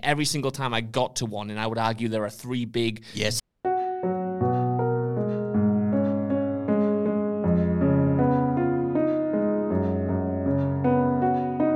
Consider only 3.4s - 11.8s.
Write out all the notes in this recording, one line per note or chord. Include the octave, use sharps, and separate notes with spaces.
F#4
F#3
B2
A#4
G#3
G#2
C#4
C#4
G#3
G#3
F2
C#3
B3
F4
D#4
G#3
F#2
F#2
C#3
B3
F#4
D#4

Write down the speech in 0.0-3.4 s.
Every single time I got to one, and I would argue there are three big Yes.